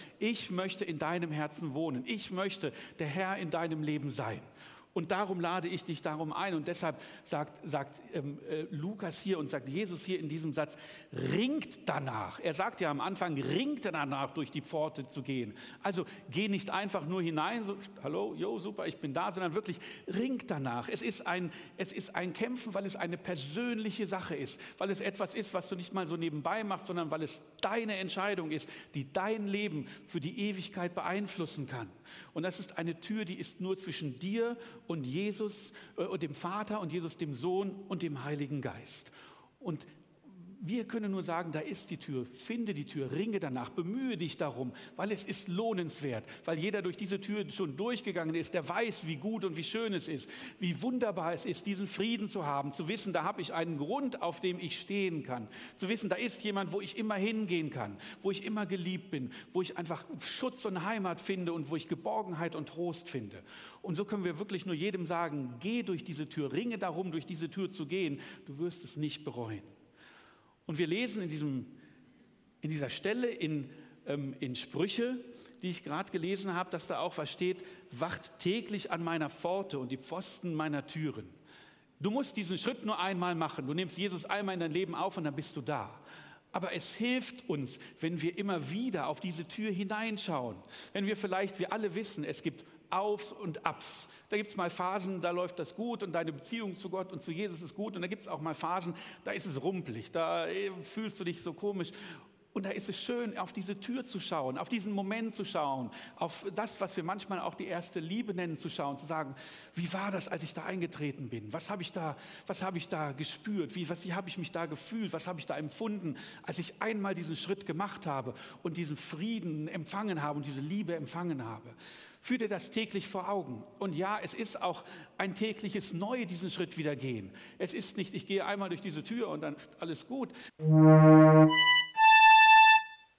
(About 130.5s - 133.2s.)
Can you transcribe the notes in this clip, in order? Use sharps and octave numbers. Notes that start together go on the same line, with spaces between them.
D#3
B5
A5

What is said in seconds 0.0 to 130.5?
ich möchte in deinem Herzen wohnen. Ich möchte der Herr in deinem Leben sein. Und darum lade ich dich darum ein. Und deshalb sagt, sagt ähm, äh, Lukas hier und sagt Jesus hier in diesem Satz, ringt danach. Er sagt ja am Anfang, ringt danach, durch die Pforte zu gehen. Also geh nicht einfach nur hinein, so, hallo, jo, super, ich bin da, sondern wirklich ringt danach. Es ist, ein, es ist ein Kämpfen, weil es eine persönliche Sache ist, weil es etwas ist, was du nicht mal so nebenbei machst, sondern weil es deine Entscheidung ist, die dein Leben für die Ewigkeit beeinflussen kann. Und das ist eine Tür, die ist nur zwischen dir und Jesus äh, und dem Vater und Jesus dem Sohn und dem Heiligen Geist. Und wir können nur sagen, da ist die Tür, finde die Tür, ringe danach, bemühe dich darum, weil es ist lohnenswert, weil jeder durch diese Tür schon durchgegangen ist, der weiß, wie gut und wie schön es ist, wie wunderbar es ist, diesen Frieden zu haben, zu wissen, da habe ich einen Grund, auf dem ich stehen kann, zu wissen, da ist jemand, wo ich immer hingehen kann, wo ich immer geliebt bin, wo ich einfach Schutz und Heimat finde und wo ich Geborgenheit und Trost finde. Und so können wir wirklich nur jedem sagen, geh durch diese Tür, ringe darum, durch diese Tür zu gehen, du wirst es nicht bereuen. Und wir lesen in, diesem, in dieser Stelle in, ähm, in Sprüche, die ich gerade gelesen habe, dass da auch was steht, wacht täglich an meiner Pforte und die Pfosten meiner Türen. Du musst diesen Schritt nur einmal machen. Du nimmst Jesus einmal in dein Leben auf und dann bist du da. Aber es hilft uns, wenn wir immer wieder auf diese Tür hineinschauen. Wenn wir vielleicht, wir alle wissen, es gibt Aufs und Abs. Da gibt es mal Phasen, da läuft das gut und deine Beziehung zu Gott und zu Jesus ist gut. Und da gibt es auch mal Phasen, da ist es rumpelig, da äh, fühlst du dich so komisch. Und da ist es schön, auf diese Tür zu schauen, auf diesen Moment zu schauen, auf das, was wir manchmal auch die erste Liebe nennen, zu schauen, zu sagen, wie war das, als ich da eingetreten bin? Was habe ich da, was habe ich da gespürt? Wie, wie habe ich mich da gefühlt? Was habe ich da empfunden, als ich einmal diesen Schritt gemacht habe und diesen Frieden empfangen habe und diese Liebe empfangen habe? Führ dir das täglich vor Augen. Und ja, es ist auch ein tägliches Neue, diesen Schritt wieder gehen. Es ist nicht, ich gehe einmal durch diese Tür und dann alles gut,